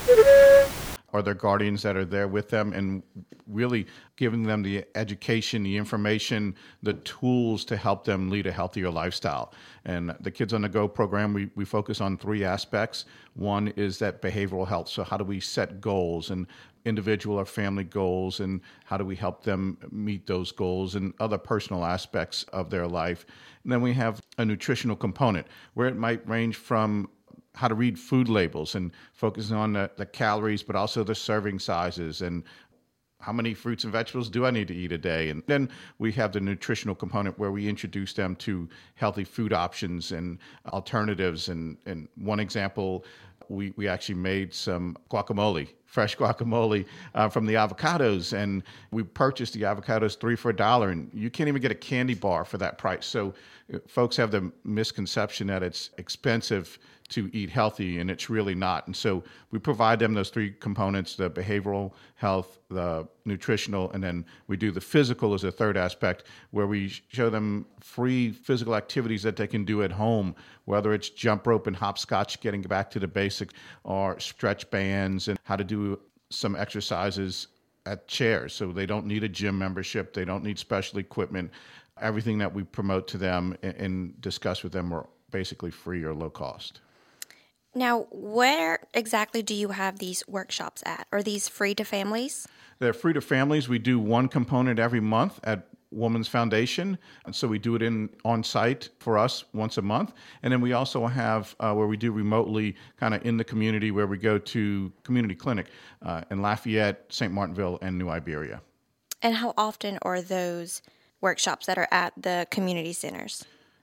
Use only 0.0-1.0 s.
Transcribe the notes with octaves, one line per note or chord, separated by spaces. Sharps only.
B4
A4
C#5